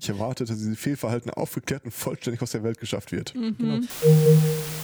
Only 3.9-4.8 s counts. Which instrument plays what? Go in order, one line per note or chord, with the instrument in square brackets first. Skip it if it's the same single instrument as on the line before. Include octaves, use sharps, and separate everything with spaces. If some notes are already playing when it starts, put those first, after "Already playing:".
[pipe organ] D#3